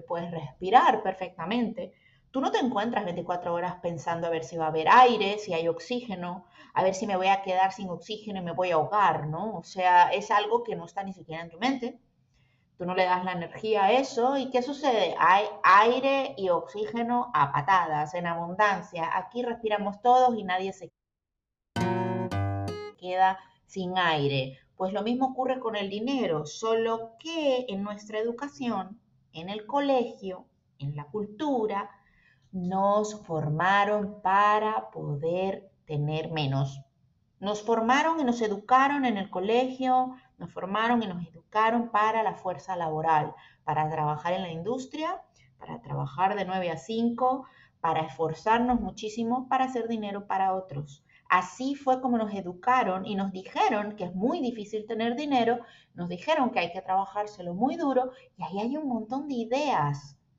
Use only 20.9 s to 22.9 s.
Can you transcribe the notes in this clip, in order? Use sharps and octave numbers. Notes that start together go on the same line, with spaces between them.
A#2 F#3
G2
G#4